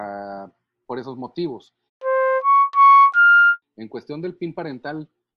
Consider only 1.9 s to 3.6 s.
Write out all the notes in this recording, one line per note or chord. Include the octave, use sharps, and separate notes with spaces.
C5
C#6
C#6
F6